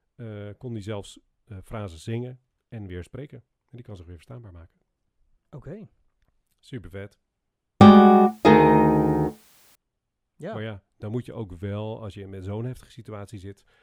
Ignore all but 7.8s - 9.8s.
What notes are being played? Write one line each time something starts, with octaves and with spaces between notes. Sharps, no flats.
G3 G#3 F#4 D5 F#5 G5
D2 D#3 D#4 G#4 A#4 D#5